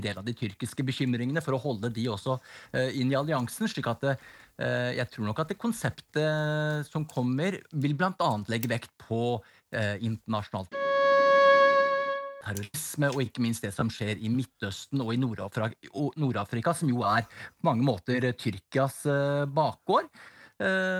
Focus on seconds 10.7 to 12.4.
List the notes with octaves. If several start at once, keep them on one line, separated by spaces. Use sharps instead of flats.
C#5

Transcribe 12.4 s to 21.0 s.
terrorisme, og ikke minst det som skjer i Midtøsten og i Nord-Afrika, som jo er på mange måter Tyrkias eh, bakgård.